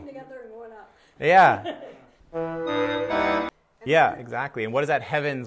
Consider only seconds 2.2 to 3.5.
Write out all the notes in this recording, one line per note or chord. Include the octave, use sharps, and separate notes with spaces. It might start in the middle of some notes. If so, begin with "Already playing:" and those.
E3 B4
A2 D4 D#6
D#2 G3 D#4 E4 B4 F#5